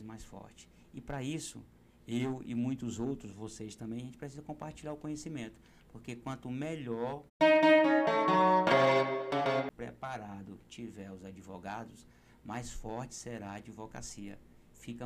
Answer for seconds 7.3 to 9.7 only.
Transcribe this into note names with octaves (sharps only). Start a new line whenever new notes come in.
D#4
D#4
C#4
A3
F#3
A2
C3
C#3
C3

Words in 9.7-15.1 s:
preparado tiver os advogados, mais forte será a advocacia. Fica